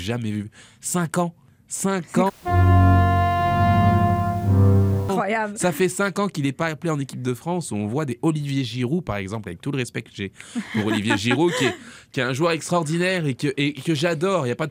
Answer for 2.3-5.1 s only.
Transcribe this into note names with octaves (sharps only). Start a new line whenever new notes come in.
F#1 F#2 F4
F#1 G#2 F3
G2 C3 G3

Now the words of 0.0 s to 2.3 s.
jamais vu. Cinq ans. Cinq ans.